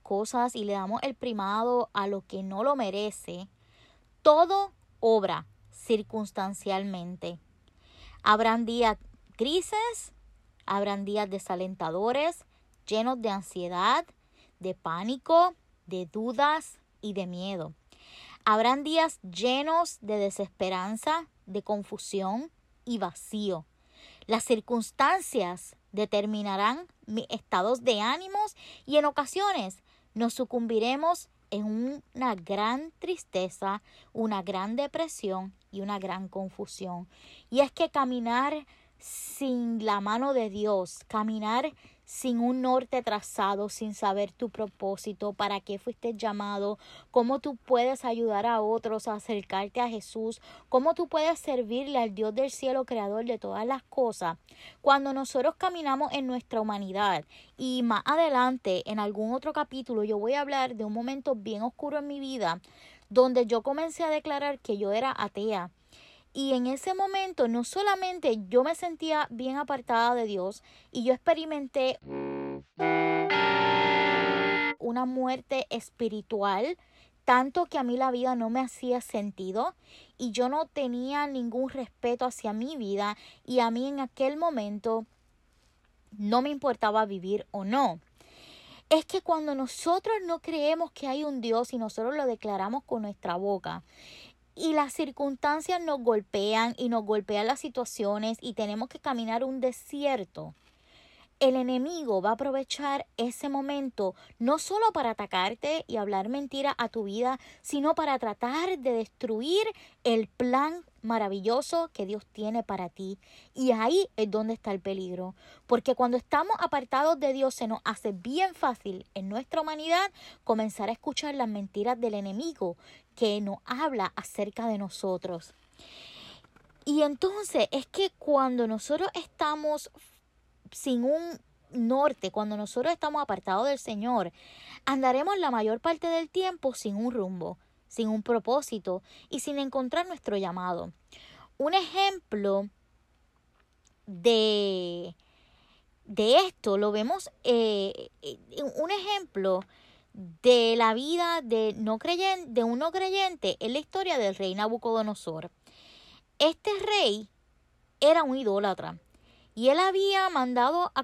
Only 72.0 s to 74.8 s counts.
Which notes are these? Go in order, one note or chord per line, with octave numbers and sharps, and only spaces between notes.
C#2
E3 G4 F#5
F#2 D4 A#4 A5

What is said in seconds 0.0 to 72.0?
cosas y le damos el primado a lo que no lo merece, todo obra circunstancialmente. Habrán días grises, habrán días desalentadores, llenos de ansiedad, de pánico, de dudas y de miedo. Habrán días llenos de desesperanza, de confusión y vacío. Las circunstancias determinarán mis estados de ánimos y en ocasiones nos sucumbiremos en una gran tristeza, una gran depresión y una gran confusión. Y es que caminar sin la mano de Dios, caminar sin un norte trazado, sin saber tu propósito, para qué fuiste llamado, cómo tú puedes ayudar a otros a acercarte a Jesús, cómo tú puedes servirle al Dios del cielo, creador de todas las cosas. Cuando nosotros caminamos en nuestra humanidad y más adelante en algún otro capítulo yo voy a hablar de un momento bien oscuro en mi vida donde yo comencé a declarar que yo era atea y en ese momento no solamente yo me sentía bien apartada de Dios y yo experimenté